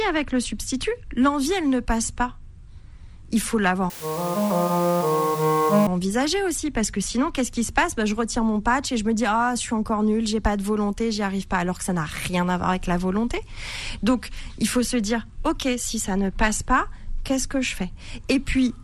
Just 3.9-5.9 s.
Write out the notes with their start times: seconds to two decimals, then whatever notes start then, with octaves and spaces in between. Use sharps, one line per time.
4.01 D#3
4.18 F3
4.35 G#3
4.52 F3
4.68 F3
5.02 D#3
5.36 D#3
5.70 G#3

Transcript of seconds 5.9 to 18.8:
envisagé aussi parce que sinon, qu'est-ce qui se passe? Bah, Je retire mon patch et je me dis ah, je suis encore nul, j'ai pas de volonté, j'y arrive pas, alors que ça n'a rien à voir avec la volonté. Donc, il faut se dire ok, si ça ne passe pas, qu'est-ce que je fais? Et puis,